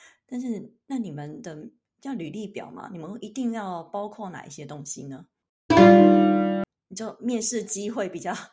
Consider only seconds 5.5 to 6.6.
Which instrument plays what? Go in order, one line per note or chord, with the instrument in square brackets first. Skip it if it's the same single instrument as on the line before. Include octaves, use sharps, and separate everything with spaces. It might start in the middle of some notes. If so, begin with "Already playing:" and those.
[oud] E4
[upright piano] G3 [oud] F4
[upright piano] D#3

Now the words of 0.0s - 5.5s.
但是那你们的叫履历表嘛，你们一定要包括哪一些东西呢？